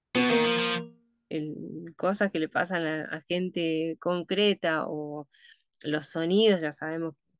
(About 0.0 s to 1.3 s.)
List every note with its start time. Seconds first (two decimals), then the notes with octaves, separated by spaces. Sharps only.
0.15 B2 B3
0.29 D#3 A#3
0.44 F3
0.59 F3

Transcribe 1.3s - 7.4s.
cosas que le pasan a, gente concreta o los sonidos, ya sabemos,